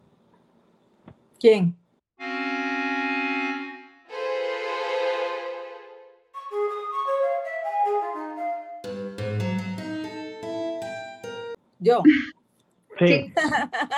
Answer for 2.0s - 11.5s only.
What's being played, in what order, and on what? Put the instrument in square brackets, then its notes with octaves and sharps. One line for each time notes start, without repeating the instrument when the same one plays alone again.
[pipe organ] C4 C#4 F#4 F5 G#5
[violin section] F4 G#4 A4 B4 C5
[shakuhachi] C#6
G#4
D#6
C#6
C#5
F5
E5
G#5
G#4
F4
D#4
F5
[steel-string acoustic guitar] G2
G#2
F#3
F#3
D#4
A4
E4
G5
A#4